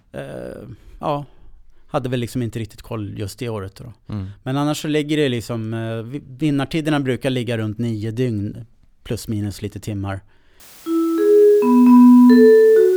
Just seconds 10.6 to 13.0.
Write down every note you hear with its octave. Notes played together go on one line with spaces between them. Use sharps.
E4
G#4
B3
B3
A4
F#4